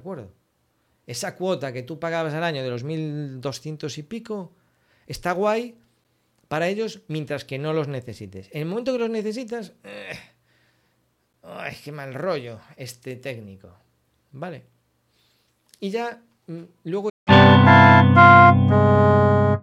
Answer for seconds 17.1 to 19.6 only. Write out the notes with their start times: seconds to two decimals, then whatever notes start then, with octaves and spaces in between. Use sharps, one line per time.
17.29 G2 C3 G3 B3 A5
17.66 E4 F5 A5
18.16 F4 F5
18.70 G#3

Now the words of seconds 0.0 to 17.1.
acuerdo? Esa cuota que tú pagabas al año de los 1.200 y pico está guay para ellos mientras que no los necesites. En el momento que los necesitas, eh, ¡ay, qué mal rollo este técnico! ¿Vale? Y ya Mm, luego